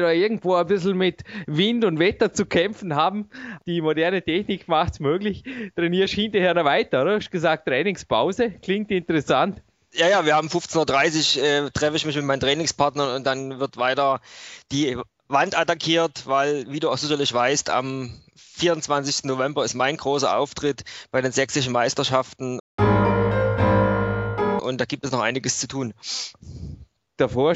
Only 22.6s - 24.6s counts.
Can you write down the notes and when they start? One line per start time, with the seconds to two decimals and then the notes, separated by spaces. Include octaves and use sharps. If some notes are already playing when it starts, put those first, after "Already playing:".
22.78 G#1 G#2 G3 A#3 G#4
23.05 A#4
23.31 C5
23.57 G#1 G#2 G3 A#3 C5
24.38 G3 A#3 G#4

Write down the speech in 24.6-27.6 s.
und da gibt es noch einiges zu tun. Davor